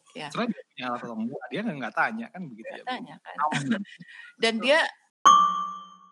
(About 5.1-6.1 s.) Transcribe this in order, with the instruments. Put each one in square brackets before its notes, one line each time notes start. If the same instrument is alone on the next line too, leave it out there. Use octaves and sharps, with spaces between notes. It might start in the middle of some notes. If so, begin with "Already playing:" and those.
[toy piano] C#6 D6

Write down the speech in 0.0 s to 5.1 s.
iya. Soalnya dia punya alat dia nggak tanya kan begitu Nggak ya. Tanya kan. Dan dia